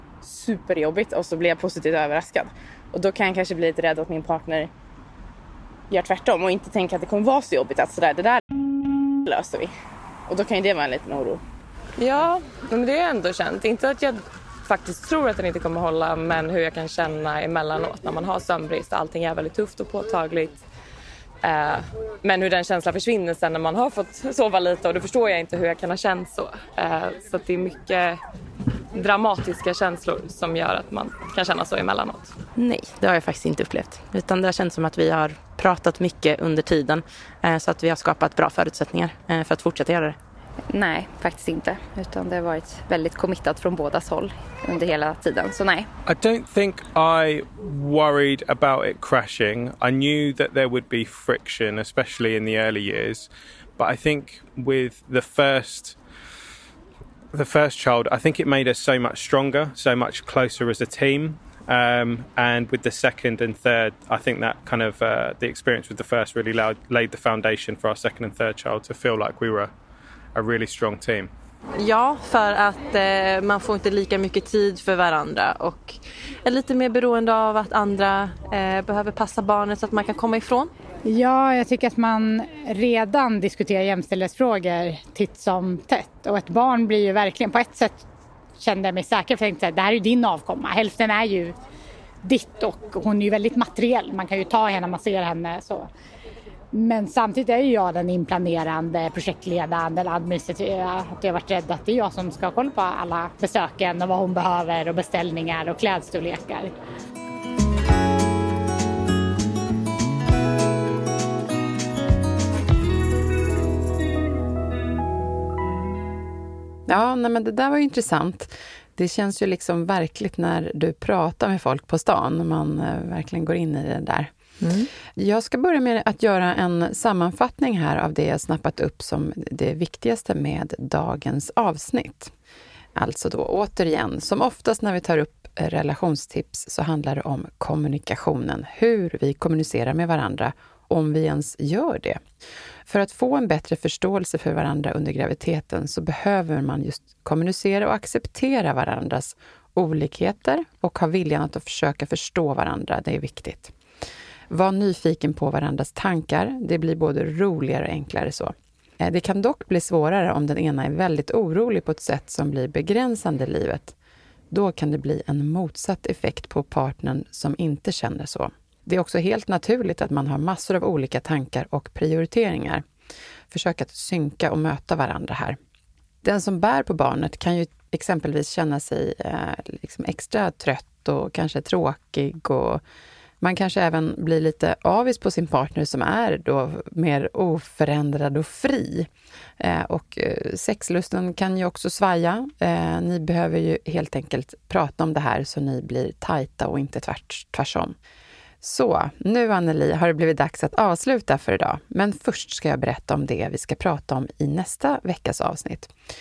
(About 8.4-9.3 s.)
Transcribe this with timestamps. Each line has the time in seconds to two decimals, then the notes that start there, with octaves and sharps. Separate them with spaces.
8.51 C#4
8.85 C#4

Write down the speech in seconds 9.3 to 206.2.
löser vi. Och då kan ju det vara en liten oro. Ja, men det har jag ändå känt. Inte att jag faktiskt tror att den inte kommer hålla men hur jag kan känna emellanåt när man har sömnbrist. Allting är väldigt tufft och påtagligt. Eh, men hur den känslan försvinner sen när man har fått sova lite och då förstår jag inte hur jag kan ha känt så. Eh, så det är mycket dramatiska känslor som gör att man kan känna så emellanåt? Nej, det har jag faktiskt inte upplevt. Utan det har känts som att vi har pratat mycket under tiden eh, så att vi har skapat bra förutsättningar eh, för att fortsätta göra det. Nej, faktiskt inte. Utan det har varit väldigt committat från håll under hela tiden. Så nej. I don't think I worried about it crashing. I knew that there would be friction, especially in the early years. But I think with the first the first child, I think it made us so much stronger, so much closer as a team. Um, and with the second and third, I think that kind of uh, the experience with the first really laid the foundation for our second and third child to feel like we were a, really strong team. Ja, för att eh, man får inte lika mycket tid för varandra och är lite mer beroende av att andra eh, behöver passa barnet så att man kan komma ifrån. Ja, jag tycker att man redan diskuterar jämställdhetsfrågor titt som tätt. Och ett barn blir ju verkligen, på ett sätt kände jag mig säker för jag tänkte att det här är ju din avkomma. Hälften är ju ditt och hon är ju väldigt materiell. Man kan ju ta henne, man ser henne så. Men samtidigt är ju jag den inplanerande, projektledaren, den administrativa. Att jag varit rädd att det är jag som ska kolla på alla besöken och vad hon behöver och beställningar och klädstorlekar. Ja, nej, men det där var ju intressant. Det känns ju liksom verkligt när du pratar med folk på stan, man eh, verkligen går in i det där. Mm. Jag ska börja med att göra en sammanfattning här av det jag snappat upp som det viktigaste med dagens avsnitt. Alltså då återigen, som oftast när vi tar upp relationstips så handlar det om kommunikationen, hur vi kommunicerar med varandra, om vi ens gör det. För att få en bättre förståelse för varandra under graviditeten så behöver man just kommunicera och acceptera varandras olikheter och ha viljan att försöka förstå varandra. Det är viktigt. Var nyfiken på varandras tankar. Det blir både roligare och enklare så. Eh, det kan dock bli svårare om den ena är väldigt orolig på ett sätt som blir begränsande i livet. Då kan det bli en motsatt effekt på partnern som inte känner så. Det är också helt naturligt att man har massor av olika tankar och prioriteringar. Försök att synka och möta varandra här. Den som bär på barnet kan ju exempelvis känna sig eh, liksom extra trött och kanske tråkig och man kanske även blir lite avis på sin partner som är då mer oförändrad och fri. Eh, och eh, sexlusten kan ju också svaja. Eh, ni behöver ju helt enkelt prata om det här så ni blir tajta och inte tvärtom. tvärsom. Så, nu Anneli har det blivit dags att avsluta för idag. Men först ska jag berätta om det vi ska prata om i nästa veckas avsnitt.